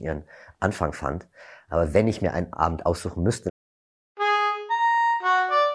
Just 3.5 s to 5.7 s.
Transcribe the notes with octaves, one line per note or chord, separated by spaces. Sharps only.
G#4
A#5
F#4
D5